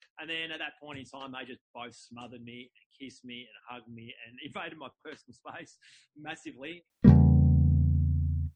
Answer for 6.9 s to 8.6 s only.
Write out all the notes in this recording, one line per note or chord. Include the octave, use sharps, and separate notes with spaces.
E2 C#3 G3 A#3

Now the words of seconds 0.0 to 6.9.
And then at that point in time, they just both smothered me and kissed me and hugged me and invaded my personal space massively.